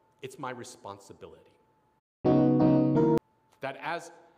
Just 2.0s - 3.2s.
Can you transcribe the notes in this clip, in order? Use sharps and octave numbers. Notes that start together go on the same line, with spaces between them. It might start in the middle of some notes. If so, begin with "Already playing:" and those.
C#3 F#3 B3 D#4 F#4
C#3 F#3 B3 D#4 F#4
D#3 A#3 E4 A#4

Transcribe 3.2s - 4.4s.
That as